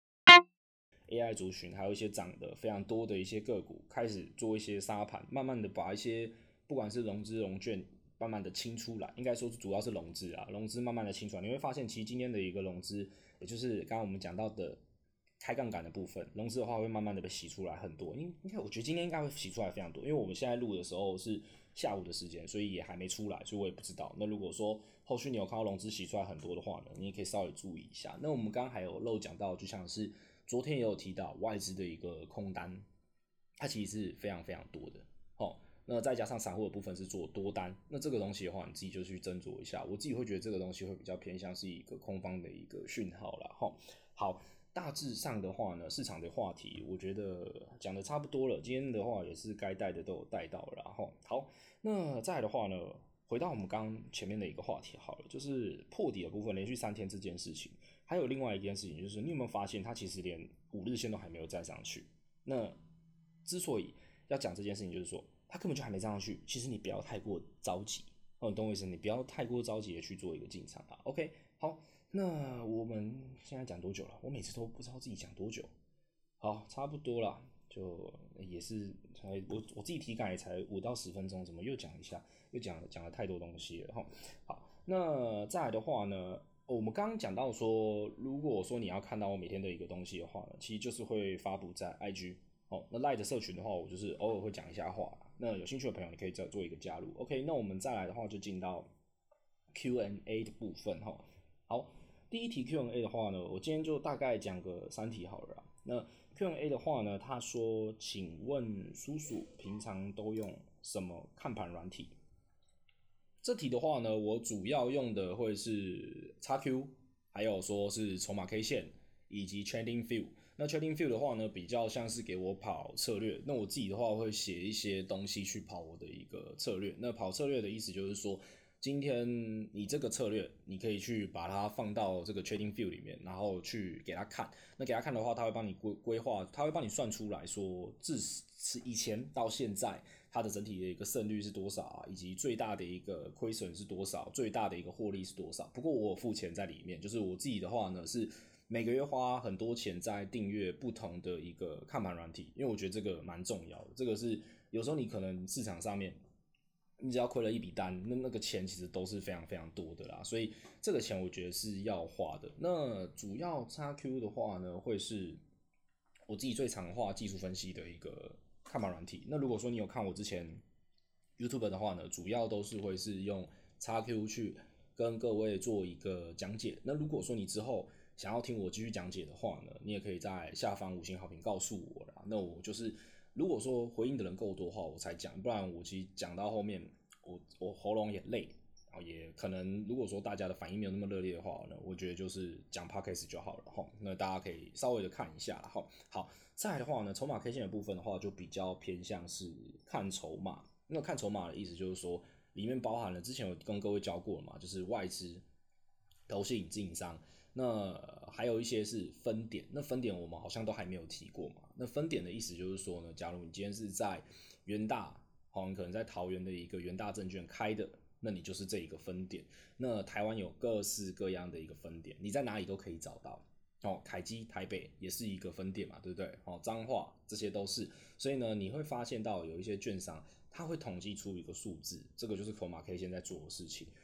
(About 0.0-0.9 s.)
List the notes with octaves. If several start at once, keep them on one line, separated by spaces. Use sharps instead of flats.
F4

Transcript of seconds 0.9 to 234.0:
AI 族群，还有一些涨得非常多的一些个股，开始做一些沙盘，慢慢的把一些 不管是融资融券，慢慢的清出来，应该说是主要是融资啊，融资慢慢的清出来，你会发现其实今天的一个融资，也就是刚刚我们讲到的。开杠杆的部分，融资的话会慢慢的被洗出来很多。应应该，我觉得今天应该会洗出来非常多，因为我们现在录的时候是下午的时间，所以也还没出来，所以我也不知道。那如果说后续你有看到融资洗出来很多的话呢，你也可以稍微注意一下。那我们刚刚还有漏讲到，就像是昨天也有提到外资的一个空单，它其实是非常非常多的。哦，那再加上散户的部分是做多单，那这个东西的话，你自己就去斟酌一下。我自己会觉得这个东西会比较偏向是一个空方的一个讯号了。哈，好。大致上的话呢，市场的话题我觉得讲的差不多了。今天的话也是该带的都有带到了，然后好，那再的话呢，回到我们刚前面的一个话题好了，就是破底的部分，连续三天这件事情，还有另外一件事情就是，你有没有发现它其实连五日线都还没有站上去？那之所以要讲这件事情，就是说他根本就还没站上去，其实你不要太过着急哦，你懂我意思？你不要太过着急的去做一个进场啊。OK，好。那我们现在讲多久了？我每次都不知道自己讲多久。好，差不多了，就也是才我我自己体感也才五到十分钟，怎么又讲一下？又讲讲了太多东西了哈。好，那再来的话呢，我们刚刚讲到说，如果说你要看到我每天的一个东西的话呢，其实就是会发布在 IG 哦。那 Line 社群的话，我就是偶尔会讲一下话。那有兴趣的朋友，你可以再做一个加入。OK，那我们再来的话，就进到 Q&A 的部分哈。好，第一题 Q&A 的话呢，我今天就大概讲个三题好了。那 Q&A 的话呢，他说：“请问叔叔平常都用什么看盘软体？” 这题的话呢，我主要用的会是 XQ，还有说是筹码 K 线 以及 Trading View。那 Trading View 的话呢，比较像是给我跑策略。那我自己的话会写一些东西去跑我的一个策略。那跑策略的意思就是说。今天 你这个策略，你可以去把它放到这个 Trading View 里面，然后去给他看。那给他看的话，他会帮你规规划，他会帮你算出来说，自是以前到现在，它的整体的一个胜率是多少啊，以及最大的一个亏损是多少，最大的一个获利是多少。不过我有付钱在里面，就是我自己的话呢，是每个月花很多钱在订阅不同的一个看盘软体，因为我觉得这个蛮重要的。这个是有时候你可能市场上面。你只要亏了一笔单，那那个钱其实都是非常非常多的啦，所以这个钱我觉得是要花的。那主要 XQ 的话呢，会是 我自己最常画技术分析的一个看盘软体。那如果说你有看我之前 YouTube 的话呢，主要都是会是用 XQ 去 跟各位做一个讲解。那如果说你之后想要听我继续讲解的话呢，你也可以在下方五星好评告诉我啦。那我就是。如果说回应的人够多的话，我才讲，不然我其实讲到后面，我我喉咙也累，然后也可能如果说大家的反应没有那么热烈的话呢，我觉得就是讲 podcast 就好了哈。那大家可以稍微的看一下哈。好，再来的话呢，筹码 K 线的部分的话，就比较偏向是 看筹码。那看筹码的意思就是说，里面包含了之前有跟各位教过了嘛，就是外资、投信、自营商。那还有一些是分点，那分点我们好像都还没有提过嘛。那分点的意思就是说呢，假如你今天是在元大，好，你可能在桃园的一个元大证券开的，那你就是这一个分点。那台湾有各式各样的一个分点，你在哪里都可以找到。哦，凯基台北也是一个分点嘛，对不对？哦，彰化这些都是。所以呢，你会发现到有一些券商，他会统计出一个数字，这个就是筹码 K 现在做的事情。